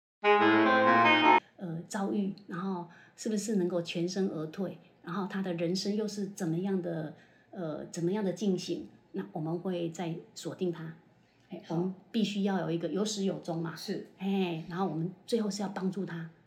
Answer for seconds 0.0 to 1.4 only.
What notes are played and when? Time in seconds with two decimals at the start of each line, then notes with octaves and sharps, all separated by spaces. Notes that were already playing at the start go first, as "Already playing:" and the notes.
0.24 G#3
0.40 A2
0.65 C4
0.85 A#2
1.05 D#4
1.23 D2